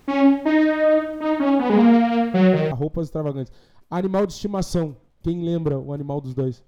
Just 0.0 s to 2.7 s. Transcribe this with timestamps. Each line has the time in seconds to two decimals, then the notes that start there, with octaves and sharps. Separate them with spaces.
0.08 C#4
0.45 D#4
1.20 D#4
1.40 C#4
1.59 B3
1.70 G#3
1.78 A#3
2.34 F#3
2.53 D#3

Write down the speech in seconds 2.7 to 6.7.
Roupas extravagantes. Animal de estimação. Quem lembra o animal dos dois?